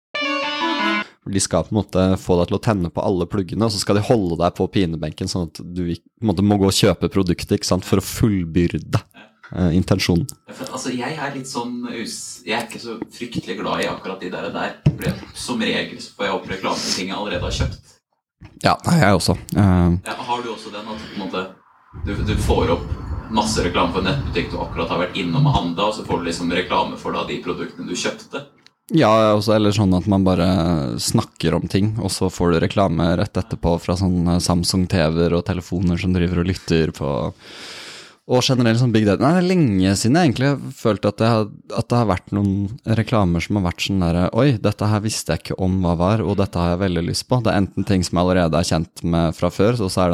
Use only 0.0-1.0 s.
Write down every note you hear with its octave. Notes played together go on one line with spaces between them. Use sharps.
D5
C#4
D4 C#5
D4
B3 E4
D4
G#3 E4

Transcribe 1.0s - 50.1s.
De skal på en måte få deg til å tenne på alle pluggene, og så skal de holde deg på pinebenken, sånn at du på en måte må gå og kjøpe produktet ikke sant? for å fullbyrde eh, intensjonen. For, altså, jeg er litt sånn. Jeg er ikke så fryktelig glad i akkurat de der. der. Som regel så får jeg opp reklame for ting jeg allerede har kjøpt. Ja, jeg også. Uh, Ja, har du også den at måte, du, du får opp masse reklame for en nettbutikk du akkurat har vært innom og handla, og så får du liksom reklame for da de produktene du kjøpte? Ja, også, eller sånn at man bare snakker om ting, og så får du reklame rett etterpå fra sånne Samsung TV-er og telefoner som driver og lytter på Og generelt sånn big data. Nei, det er lenge siden jeg egentlig har følt at har, at det har vært noen reklamer som har vært sånn derre Oi, dette her visste jeg ikke om hva var, og dette har jeg veldig lyst på. Det er enten ting som jeg allerede er kjent med fra før, og så er